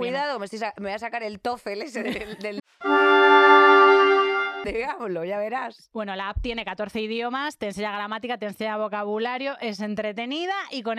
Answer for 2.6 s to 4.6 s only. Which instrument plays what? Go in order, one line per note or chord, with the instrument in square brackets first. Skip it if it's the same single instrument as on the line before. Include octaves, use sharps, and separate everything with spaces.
[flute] D4 [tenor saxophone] G4 [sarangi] F5